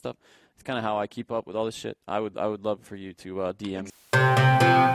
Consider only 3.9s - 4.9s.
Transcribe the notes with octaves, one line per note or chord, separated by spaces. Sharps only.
C3
C3
C3 F3